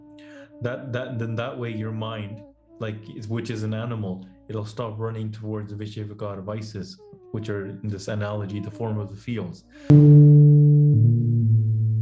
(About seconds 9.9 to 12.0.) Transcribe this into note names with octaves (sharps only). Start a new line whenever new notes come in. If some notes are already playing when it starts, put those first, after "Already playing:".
Already playing: D3
A2
A#2
A2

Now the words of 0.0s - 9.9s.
that that then that way your mind like is- which is an animal it'll stop running towards the vishivikar vices which are in this analogy the form of the fields